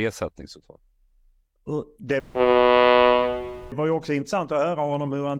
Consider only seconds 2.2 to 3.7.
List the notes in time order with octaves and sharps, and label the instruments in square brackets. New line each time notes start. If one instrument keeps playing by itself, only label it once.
[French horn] B2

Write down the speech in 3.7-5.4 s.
var ju också intressant att höra honom hur han